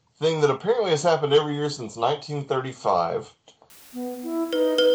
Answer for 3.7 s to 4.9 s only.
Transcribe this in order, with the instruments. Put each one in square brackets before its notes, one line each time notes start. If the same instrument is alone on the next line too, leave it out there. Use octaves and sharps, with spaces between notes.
[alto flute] B3
E4
[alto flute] D#4 [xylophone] B4
[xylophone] B4